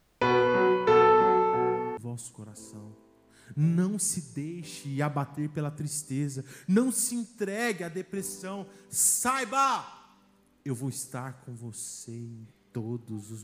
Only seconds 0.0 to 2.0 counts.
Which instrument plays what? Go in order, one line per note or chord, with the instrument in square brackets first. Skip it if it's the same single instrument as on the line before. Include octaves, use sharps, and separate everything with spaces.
[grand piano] B2 B4
F#3
B2 A4
F#3
B2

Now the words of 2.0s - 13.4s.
vosso coração. Não se deixe abater pela tristeza. Não se entregue à depressão. Saiba, eu vou estar com você em todos os